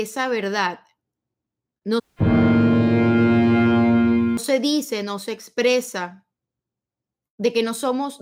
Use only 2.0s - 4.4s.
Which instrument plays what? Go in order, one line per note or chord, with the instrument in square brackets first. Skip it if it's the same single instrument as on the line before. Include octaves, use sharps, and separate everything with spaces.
[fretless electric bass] F#2 A2 D#3 [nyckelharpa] A#3 F4
[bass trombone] A#2